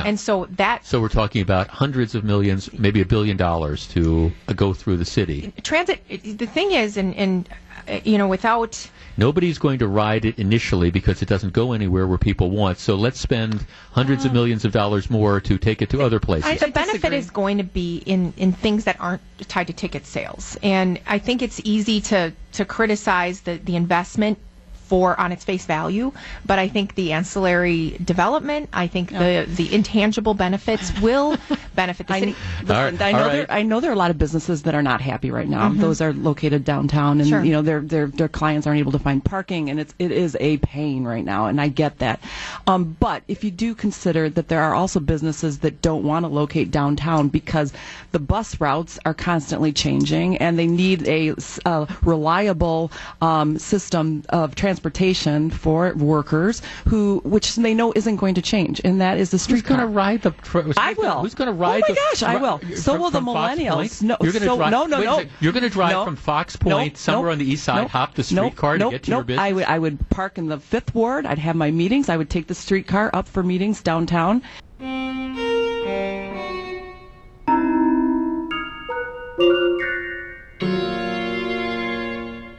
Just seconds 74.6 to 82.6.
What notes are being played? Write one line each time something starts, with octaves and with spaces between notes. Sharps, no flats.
C4
A#4
G3
F#4
C4 D#4 E4 A#5
D#6 F6 G#6 C#7 F7
B4 A#5 F#6
F4 C5 C#5 D6 F7
C#6 F6 F#6
F#6 G6 A6 A#6 C7 C#7
A#2 F#3 F4 C#5